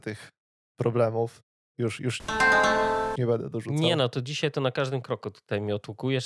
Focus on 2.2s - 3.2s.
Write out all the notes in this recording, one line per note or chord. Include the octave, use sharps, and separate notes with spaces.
A3
C4
G#3
A3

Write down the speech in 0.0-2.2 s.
tych problemów. Już, już